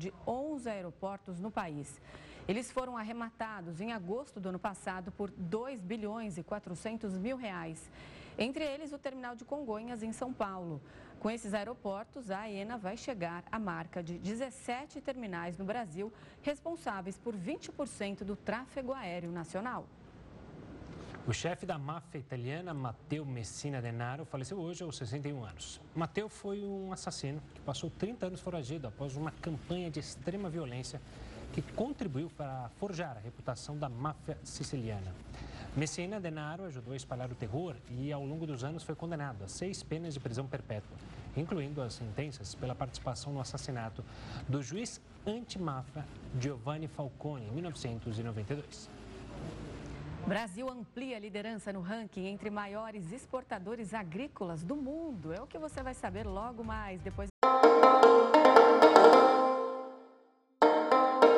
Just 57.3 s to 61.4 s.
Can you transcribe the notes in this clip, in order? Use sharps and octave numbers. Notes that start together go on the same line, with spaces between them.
C4
A#3 D#4
C4
A#3
D#4
C4
A#3 D#4
A#3 D#4
G3
A#3
C4
A#3 D#4
C4
A#3 D#4